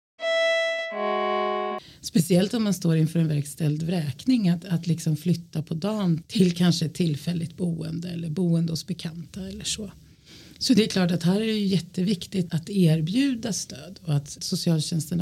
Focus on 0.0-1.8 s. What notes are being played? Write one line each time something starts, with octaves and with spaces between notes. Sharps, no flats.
E5
G#3 F#4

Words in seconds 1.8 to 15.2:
speciellt om man står inför en verkställd vräkning att, att liksom flytta på dagen till kanske ett tillfälligt boende eller boende hos bekanta eller så. Så det är klart att här är det jätteviktigt att erbjuda stöd och att socialtjänsten